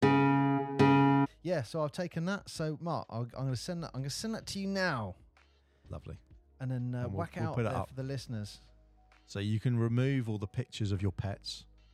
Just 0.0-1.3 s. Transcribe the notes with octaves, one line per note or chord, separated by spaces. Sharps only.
C#3
C#3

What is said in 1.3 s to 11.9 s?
yeah. So I've taken that. So Mark, I'll, I'm going to send that. I'm going to send that to you now, lovely. and then uh, And we'll- whack we'll out put it there up. for the listeners. So you can remove all the pictures of your pets,